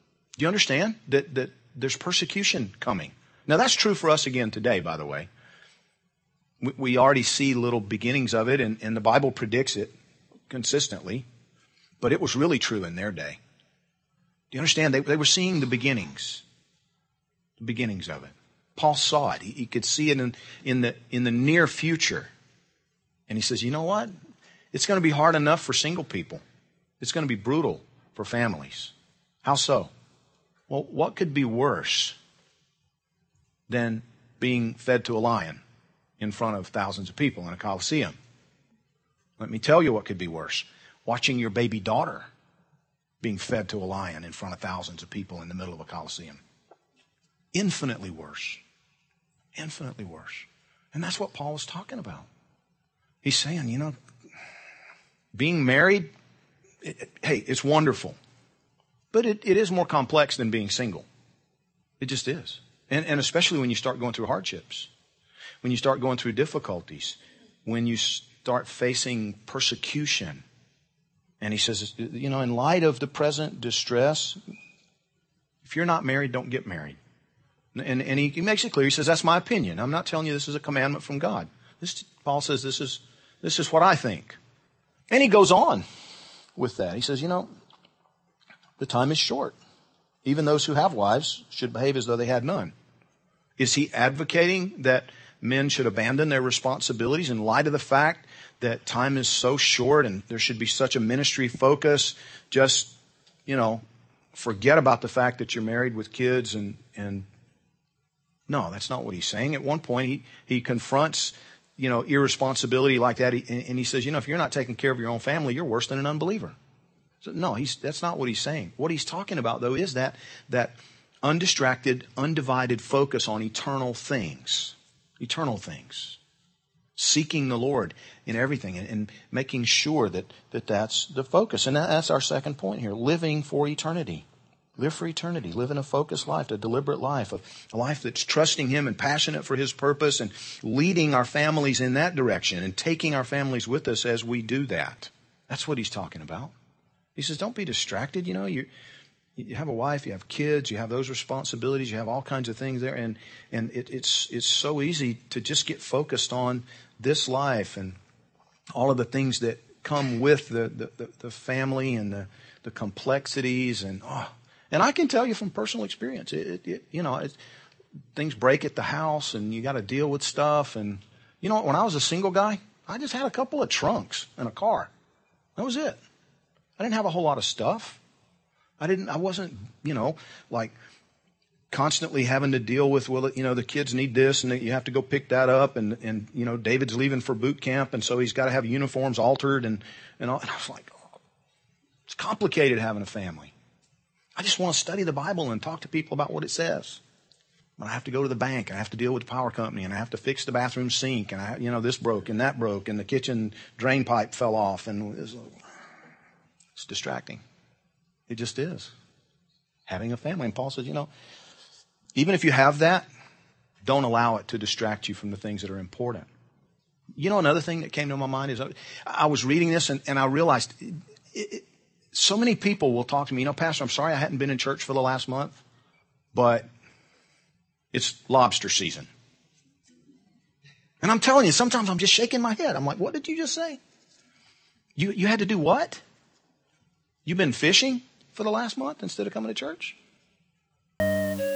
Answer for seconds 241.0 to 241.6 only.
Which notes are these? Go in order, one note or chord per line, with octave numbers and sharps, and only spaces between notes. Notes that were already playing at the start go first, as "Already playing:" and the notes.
Already playing: G2 D#5
C#5